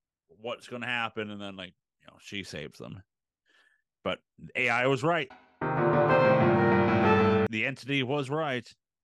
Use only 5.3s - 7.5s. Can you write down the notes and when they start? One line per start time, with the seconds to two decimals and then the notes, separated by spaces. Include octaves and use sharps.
5.61 C3 D#3
5.77 A#2 D3
5.93 A#2 D3
6.09 C3 D#3 C5
6.25 A2 C3
6.40 G2 A#2
6.56 A#4
6.72 G2
6.88 A2
7.03 G2 A4
7.19 A2